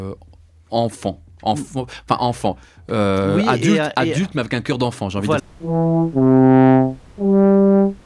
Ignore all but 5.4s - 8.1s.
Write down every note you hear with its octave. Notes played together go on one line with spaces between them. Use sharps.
E3
C3
G3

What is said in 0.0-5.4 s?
enfant. Enfant, enfin enfant, Euh, Oui, adulte, à- et- adulte, mais avec un cœur d'enfant, j'ai envie de dire